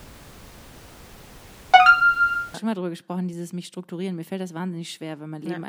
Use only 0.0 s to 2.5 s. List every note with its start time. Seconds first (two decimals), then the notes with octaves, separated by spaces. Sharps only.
1.74 F#5
1.80 D#6
1.86 F6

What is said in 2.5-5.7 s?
schon mal drüber gesprochen, dieses mich strukturieren. Mir fällt das wahnsinnig schwer, weil mein Leben ja.